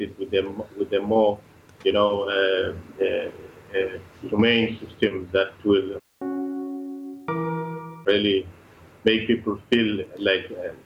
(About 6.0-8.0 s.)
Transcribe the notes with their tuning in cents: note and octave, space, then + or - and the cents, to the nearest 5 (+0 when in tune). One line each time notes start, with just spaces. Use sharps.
C#4 +0 F#4 -5
E3 +0 A#4 +25 D6 +0